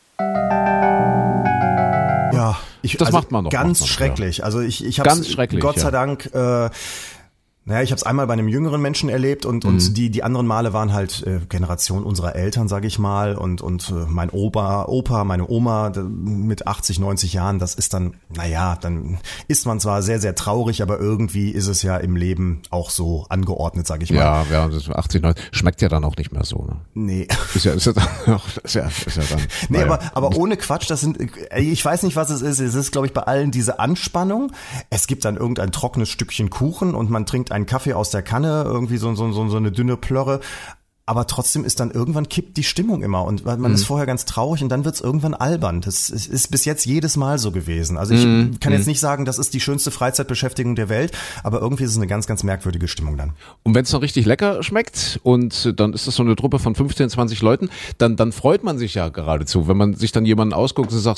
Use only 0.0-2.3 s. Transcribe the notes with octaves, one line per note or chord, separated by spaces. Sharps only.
G3 E5 F#5
B1 D#5 F5
G3 G5 A5
G3 G5 A5
G3 F#5 G#5
B1
B1
B2
G2 F#5 G#5
F#3 F5 G5
F#3 E5 F#5
D3 E5 F#5
F5 G5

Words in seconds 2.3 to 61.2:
Ja, ich, das also macht man noch. Ganz man, schrecklich. Ja. Also ich, ich habe Gott sei Dank äh, naja, ich habe es einmal bei einem jüngeren Menschen erlebt und, mhm. und die, die anderen Male waren halt äh, Generation unserer Eltern, sage ich mal, und, und äh, mein Opa, Opa, meine Oma mit 80, 90 Jahren, das ist dann, naja, dann ist man zwar sehr, sehr traurig, aber irgendwie ist es ja im Leben auch so angeordnet, sage ich mal. Ja, ja, 80, 90, schmeckt ja dann auch nicht mehr so. Ne? Nee. Ist ja, ist ja, dann, ist ja, ist ja dann. Nee, aber, aber ohne Quatsch, das sind, ich weiß nicht, was es ist. Es ist, glaube ich, bei allen diese Anspannung. Es gibt dann irgendein trockenes Stückchen Kuchen und man trinkt einen Kaffee aus der Kanne, irgendwie so, so, so, so eine dünne Plörre aber trotzdem ist dann irgendwann kippt die Stimmung immer und man mhm. ist vorher ganz traurig und dann wird's irgendwann albern. Das ist, ist, bis jetzt jedes Mal so gewesen. Also ich mhm. kann jetzt mhm. nicht sagen, das ist die schönste Freizeitbeschäftigung der Welt, aber irgendwie ist es eine ganz, ganz merkwürdige Stimmung dann. Und wenn es noch richtig lecker schmeckt und dann ist das so eine Truppe von 15, 20 Leuten, dann, dann freut man sich ja geradezu, wenn man sich dann jemanden ausguckt und sagt,